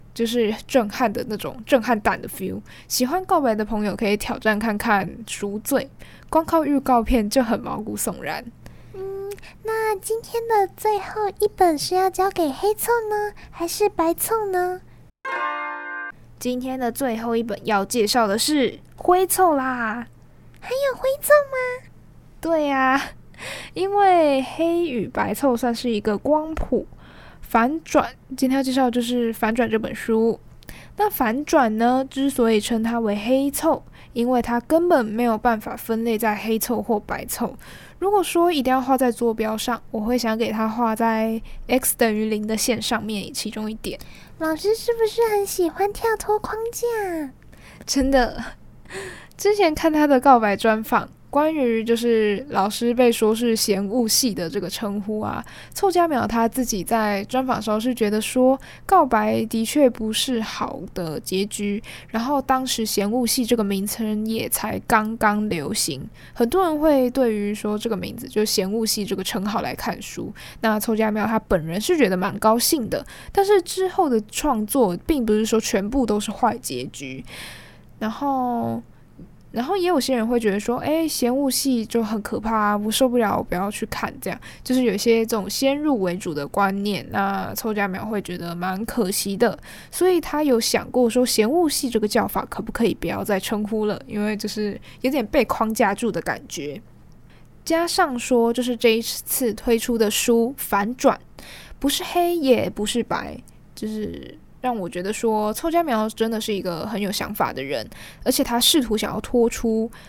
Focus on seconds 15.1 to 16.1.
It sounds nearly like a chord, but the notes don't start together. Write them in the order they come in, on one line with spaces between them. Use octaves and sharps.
C5 A#4 F4 D4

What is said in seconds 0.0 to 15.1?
就是震撼的那种震撼弹的 feel，喜欢告白的朋友可以挑战看看《赎罪》，光靠预告片就很毛骨悚然。嗯，那今天的最后一本是要交给黑凑呢，还是白凑呢？